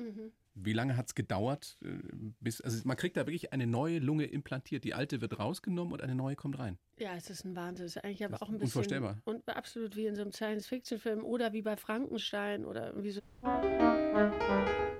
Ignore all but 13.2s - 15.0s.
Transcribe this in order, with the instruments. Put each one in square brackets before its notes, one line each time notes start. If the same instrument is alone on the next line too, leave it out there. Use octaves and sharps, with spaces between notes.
[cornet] B3 [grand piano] C#4
[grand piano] E4
G4
E4
[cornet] A#3 [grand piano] D#4
[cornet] G#3 [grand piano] E4
[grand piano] G#4
A#4
[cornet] G3 [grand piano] B4
[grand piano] A#4
G#4
G#4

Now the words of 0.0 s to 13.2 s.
Mhm. Wie lange hat es gedauert, äh, bis, also man kriegt da wirklich eine neue Lunge implantiert. Die alte wird rausgenommen und eine neue kommt rein. Ja, es ist ein Wahnsinn. Es ist eigentlich aber auch ein bisschen. Unvorstellbar. Und absolut wie in so einem Science-Fiction-Film oder wie bei Frankenstein oder irgendwie so.